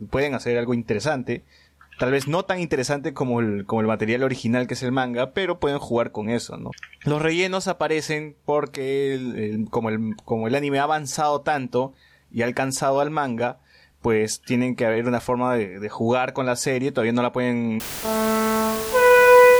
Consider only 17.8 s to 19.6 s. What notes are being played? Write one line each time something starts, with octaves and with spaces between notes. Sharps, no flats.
A3
B4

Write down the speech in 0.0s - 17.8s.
Pueden hacer algo interesante tal vez no tan interesante como el, como el material original que es el manga, pero pueden jugar con eso, ¿no? Los rellenos aparecen porque como, el, como el anime ha avanzado tanto y ha alcanzado al manga, pues tienen que haber una forma de, jugar con la serie, todavía no la pueden,